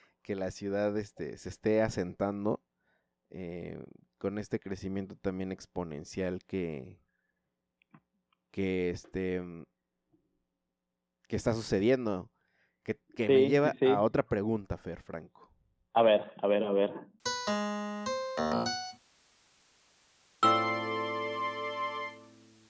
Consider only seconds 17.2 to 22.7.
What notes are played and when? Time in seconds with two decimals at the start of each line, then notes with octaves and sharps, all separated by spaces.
17.26 B4
17.47 G#3
18.06 C5
18.38 D#2
18.52 A#1
18.66 F#5
20.43 A2 C4 F4 A4 D5 C6 E6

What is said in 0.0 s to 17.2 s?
que, la ciudad este, se esté asentando eh, con este crecimiento también exponencial que. que este. que está sucediendo. Que, que me lleva a otra pregunta, Fer Franco. A ver, a ver, a ver.